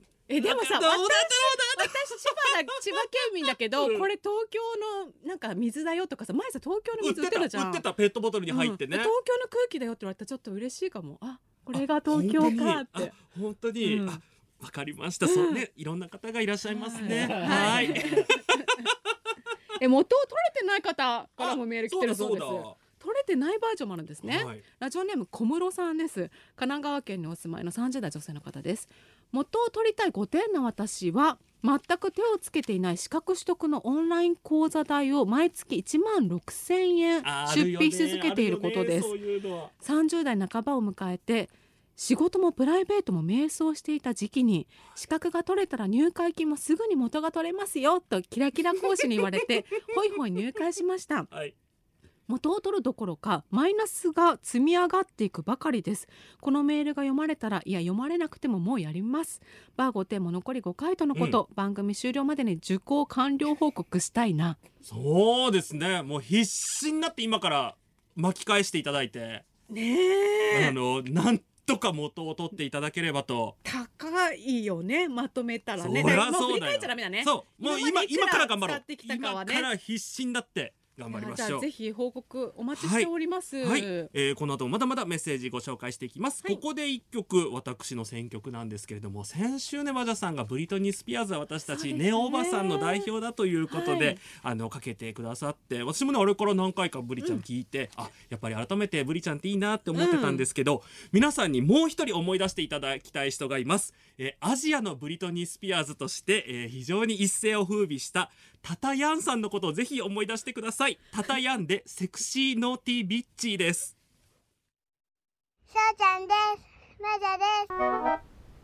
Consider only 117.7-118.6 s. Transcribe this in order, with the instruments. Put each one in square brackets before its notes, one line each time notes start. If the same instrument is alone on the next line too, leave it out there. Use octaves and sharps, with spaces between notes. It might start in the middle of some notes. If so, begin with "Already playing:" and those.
Already playing: [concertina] F#4
B3 D#5 F#5
A4
D#4
E5 G5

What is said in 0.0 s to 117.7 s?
えでもさ私私千葉だ千葉県民だけど、これ東京のなんか水だよとかさ前さ東京の水売ってたじゃん。売ってたペットボトルに入ってね。うん。東京の空気だよって言われたらちょっと嬉しいかも。あこれが東京かって。あ本当に、うん。あ、わかりました。そうね、いろんな方がいらっしゃいますね。ははい。い。え元を取れてない方からもメール来てるそうです。取れてないバージョンもあるんですね、はい。ラジオネーム小室さんです。神奈川県にお住まいの30代女性の方です。元を取りたい5点の私は全く手をつけていない資格取得のオンライン講座代を毎月1万6千円出費し続けていることです、ねそういうのは。30代半ばを迎えて 仕事もプライベートも迷走していた時期に資格が取れたら入会金もすぐに元が取れますよとキラキラ講師に言われて ホイホイ入会しましたはい。元を取るどころかマイナスが積み上がっていくばかりです。このメールが読まれたらいや読まれなくてももうやります。バー5点も残り5回とのこと、番組終了までに受講完了報告したいな。そうですね。もう必死になって今から巻き返していただいて、ねあの、なんとか元を取っていただければと。高いよね。まとめたらね。そりゃそうだよ。返っちゃダメだね。そう。もう今、今から頑張ろう。ね。今から必死になって頑張りましょう。ぜ。ひ報告お待ちしております、はい、えーこの後もまだまだメッセージご紹介していきます、はい。ここで一曲私の選曲なんですけれども先週ねマジャさんがブリトニー・スピアーズは私たちネオおばさんの代表だということで、はい。あのかけてくださって私もねあれから何回かブリちゃん聞いて、あやっぱり改めてブリちゃんっていいなって思ってたんですけど、皆さんにもう一人思い出していただきたい人がいます、えーアジアのブリトニー・スピアーズとして、えー非常に一世を風靡したタタヤンさんのことをぜひ思い出してくださいタタヤンでセクシーノーティービッチーですしょうちゃんです。まだで